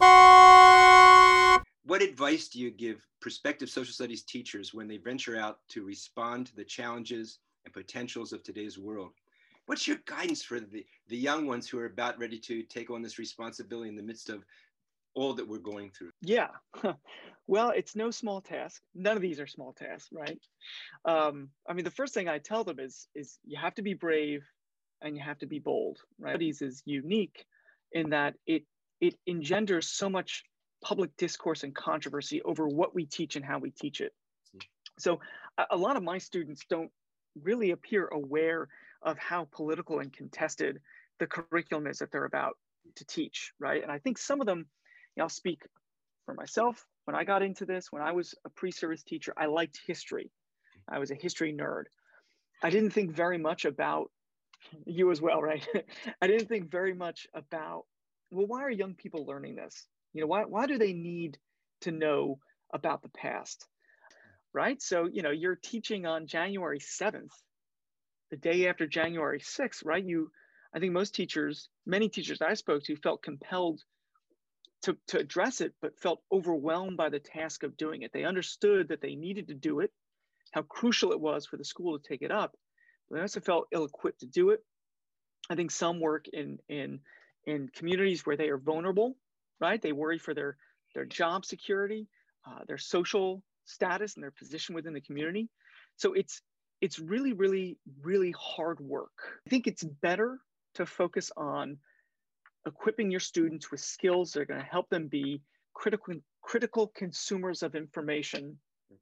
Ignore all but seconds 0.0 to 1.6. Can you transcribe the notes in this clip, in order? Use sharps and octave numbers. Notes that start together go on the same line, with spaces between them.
F#4 F#5 C6 C#6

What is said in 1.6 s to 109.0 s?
what advice do you give prospective social studies teachers when they venture out to respond to the challenges and potentials of today's world? What's your guidance for the, the young ones who are about ready to take on this responsibility in the midst of all that we're going through? Yeah. well, it's no small task. None of these are small tasks, right? Um, I mean, the first thing I tell them is, is you have to be brave and you have to be bold, right? Studies is unique in that it, it engenders so much public discourse and controversy over what we teach and how we teach it. So a, a lot of my students don't really appear aware of how political and contested the curriculum is that they're about to teach, right? And I think some of them, you know, I'll speak for myself. When I got into this, when I was a pre-service teacher, I liked history. I was a history nerd. I didn't think very much about you as well, right? I didn't think very much about, well, why are young people learning this? You know, why, why do they need to know about the past? Right. So, you know, you're teaching on January 7th, the day after January 6th, right? You, I think most teachers, many teachers I spoke to felt compelled to, to address it, but felt overwhelmed by the task of doing it. They understood that they needed to do it, how crucial it was for the school to take it up, but they also felt ill-equipped to do it. I think some work in in in communities where they are vulnerable, right? They worry for their their job security, uh, their social status, and their position within the community. So it's it's really, really, really hard work. I think it's better to focus on equipping your students with skills that are going to help them be critical critical consumers of information